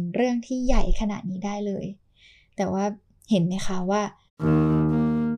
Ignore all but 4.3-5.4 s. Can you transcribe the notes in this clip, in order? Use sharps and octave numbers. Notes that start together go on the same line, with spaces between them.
D#2 D#3
A#3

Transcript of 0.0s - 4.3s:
เรื่องที่ใหญ่ขนาดนี้ได้เลยแต่ว่าเห็นไหมคะว่า